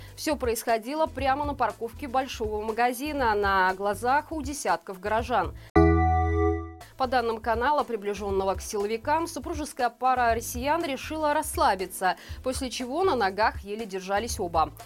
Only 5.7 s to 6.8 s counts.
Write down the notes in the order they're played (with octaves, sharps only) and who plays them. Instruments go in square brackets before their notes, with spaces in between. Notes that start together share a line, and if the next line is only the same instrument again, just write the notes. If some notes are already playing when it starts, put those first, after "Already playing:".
[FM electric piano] E2 E4 G#4 F#5 D6 B6